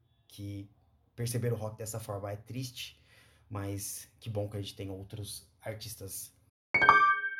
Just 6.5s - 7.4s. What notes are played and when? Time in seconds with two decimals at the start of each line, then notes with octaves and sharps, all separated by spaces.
6.74 C#7
6.82 G6
6.89 D6